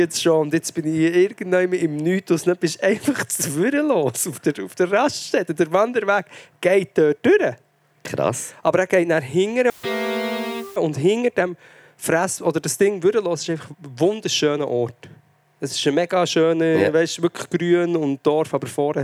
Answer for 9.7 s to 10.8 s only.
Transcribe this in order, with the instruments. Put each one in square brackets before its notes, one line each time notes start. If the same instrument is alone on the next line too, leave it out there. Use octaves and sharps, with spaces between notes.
[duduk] A3 [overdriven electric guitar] A#3 [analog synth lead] G4 [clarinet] B4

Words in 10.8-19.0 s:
und hinter dem Fress oder das Ding los ist einfach ein wunderschöner Ort. Es ist ein mega schöner, Ja. weißt, wirklich grün und Dorf, aber vorne